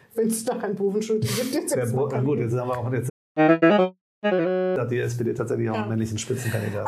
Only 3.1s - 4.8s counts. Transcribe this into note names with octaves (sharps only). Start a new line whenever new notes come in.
D#3
E3
E3
G#3
F#3
G#3
F#3
E3
F#3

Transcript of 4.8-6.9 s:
hat die SPD tatsächlich auch Ja. einen männlichen Spitzenkandidaten.